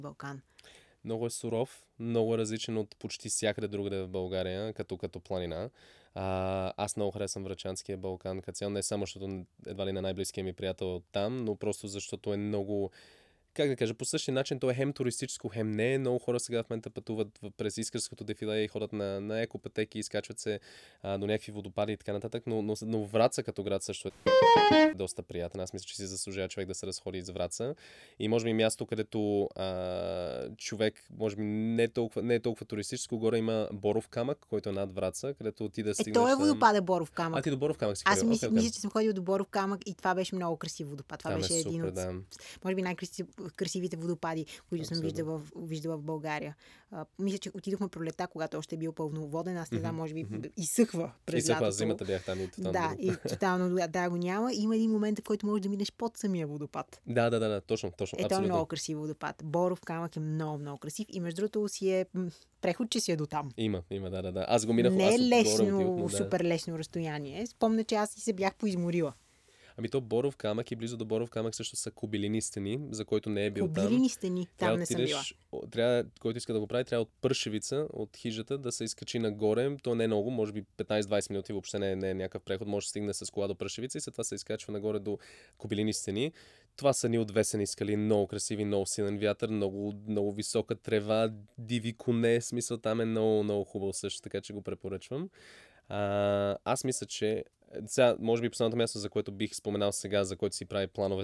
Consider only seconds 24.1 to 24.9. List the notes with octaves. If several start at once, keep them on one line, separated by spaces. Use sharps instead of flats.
C5
A#4
G#4
D#4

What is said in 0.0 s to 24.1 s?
Балкан? Много е суров, много е различен от почти всякъде другаде в България, като, като планина. А, аз много харесвам Врачанския Балкан като цяло, не само защото едва ли на най-близкия ми приятел там, но просто защото е много как да кажа, по същия начин то е хем туристическо, хем не. Много хора сега в момента пътуват през Искърското дефиле и ходят на, на екопътеки, изкачват се а, до някакви водопади и така нататък, но, но, но Враца като град също е